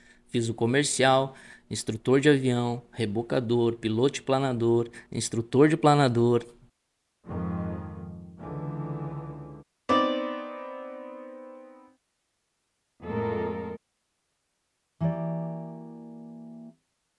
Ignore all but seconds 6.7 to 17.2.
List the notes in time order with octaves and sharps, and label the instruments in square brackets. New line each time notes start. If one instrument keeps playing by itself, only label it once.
[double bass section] F2 G#2 D#3 F3
C#2 D3 E3
[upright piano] B3 C4 D#4 [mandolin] D5
[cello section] F2 A2 G#3 A#3 A4 A#4
[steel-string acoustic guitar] E3 A#3 F#4 G4 D5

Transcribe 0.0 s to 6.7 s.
Fiz o comercial, instrutor de avião, rebocador, piloto de planador, instrutor de planador,